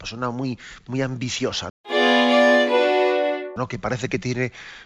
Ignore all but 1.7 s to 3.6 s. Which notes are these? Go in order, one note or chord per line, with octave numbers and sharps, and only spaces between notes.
B3 F4 G#4 D5
D5
D4 F#4 B4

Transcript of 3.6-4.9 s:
¿no? que parece que tiene,